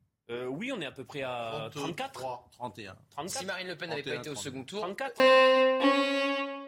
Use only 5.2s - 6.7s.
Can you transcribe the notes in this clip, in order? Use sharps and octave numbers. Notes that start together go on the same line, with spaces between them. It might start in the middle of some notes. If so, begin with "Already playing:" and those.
Already playing: C4
C#4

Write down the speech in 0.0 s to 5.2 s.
Euh, oui, on est à peu près à 34. 31. 34. Si Marine Le Pen n'avait pas 31, été au second tour, 34.